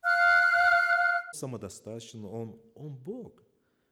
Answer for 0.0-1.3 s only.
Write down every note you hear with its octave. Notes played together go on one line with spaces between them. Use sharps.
F5 F6 F#6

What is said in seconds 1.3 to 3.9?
самодостаточен, он, он Бог.